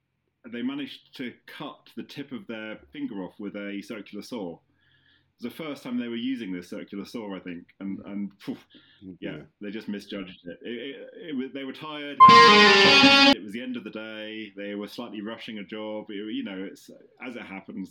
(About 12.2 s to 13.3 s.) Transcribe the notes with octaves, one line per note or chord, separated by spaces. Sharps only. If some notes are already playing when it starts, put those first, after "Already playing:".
Already playing: C6
A#3
G#3
G3
C#4
C#4